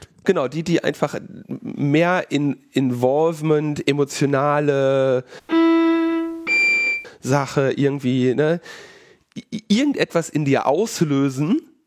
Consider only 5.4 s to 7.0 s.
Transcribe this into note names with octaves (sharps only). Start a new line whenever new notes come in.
E4
D7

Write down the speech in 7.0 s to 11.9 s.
Sache irgendwie, ne, irgendetwas in dir auslösen,